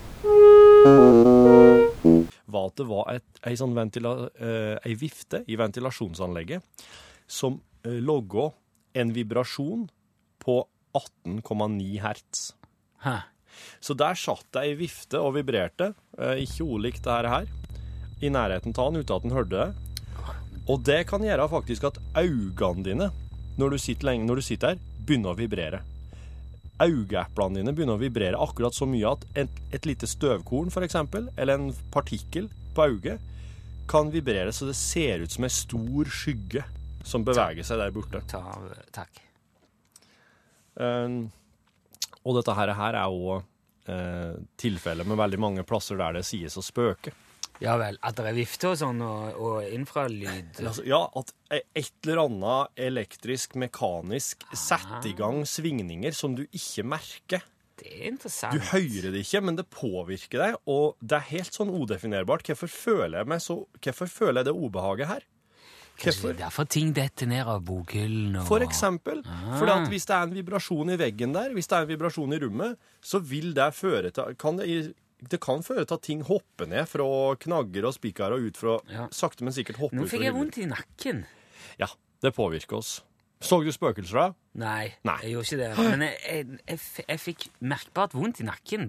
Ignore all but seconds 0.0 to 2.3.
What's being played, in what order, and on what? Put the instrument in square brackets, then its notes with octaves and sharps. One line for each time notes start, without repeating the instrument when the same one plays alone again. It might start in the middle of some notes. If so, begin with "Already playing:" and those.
[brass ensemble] G#4
[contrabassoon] C#3
B2
A#2
B2
[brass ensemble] A#4
[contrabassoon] E2